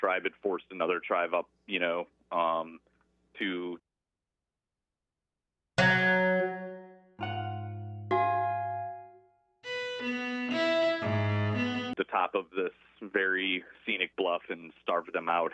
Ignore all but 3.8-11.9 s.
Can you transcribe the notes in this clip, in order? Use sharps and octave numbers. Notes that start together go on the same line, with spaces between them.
F#3
G#2 F4 F#5
F#4 F5 G#5
B4
B3
E4
G#2
B3